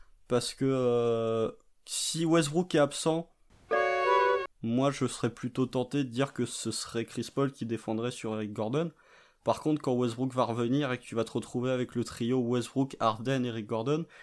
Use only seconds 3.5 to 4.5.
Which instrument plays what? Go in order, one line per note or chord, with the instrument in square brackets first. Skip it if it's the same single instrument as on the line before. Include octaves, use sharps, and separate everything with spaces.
[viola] F#4 C#5 [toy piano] A4 D5 [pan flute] F5
[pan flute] G4 [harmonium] B4